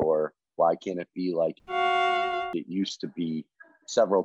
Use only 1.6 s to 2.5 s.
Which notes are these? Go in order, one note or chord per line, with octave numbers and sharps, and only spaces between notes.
F#4 F5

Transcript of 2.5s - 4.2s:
it used to be several